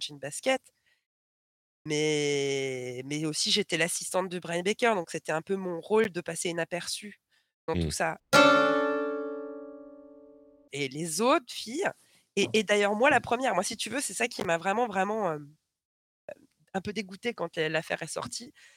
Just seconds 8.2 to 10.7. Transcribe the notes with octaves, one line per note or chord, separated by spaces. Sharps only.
C#4 D4 A4